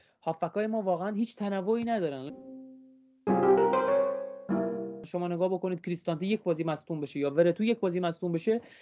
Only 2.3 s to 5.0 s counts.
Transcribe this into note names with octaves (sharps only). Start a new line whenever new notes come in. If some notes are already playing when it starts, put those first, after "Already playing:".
Already playing: C4
G3 C4 F4 G#4
G4
A#4
C5
C#5
G3 A#3 E4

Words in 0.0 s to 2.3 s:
هافک های ما واقعا هیچ تنوعی ندارن.